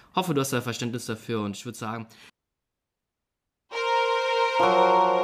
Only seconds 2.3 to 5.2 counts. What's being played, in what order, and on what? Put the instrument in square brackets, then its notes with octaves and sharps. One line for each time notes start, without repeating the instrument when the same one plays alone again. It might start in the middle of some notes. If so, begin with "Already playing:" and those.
[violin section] A#4 C5
[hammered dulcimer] F3 F#3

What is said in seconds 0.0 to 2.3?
hoffe, du hast da Verständnis dafür und ich würde sagen,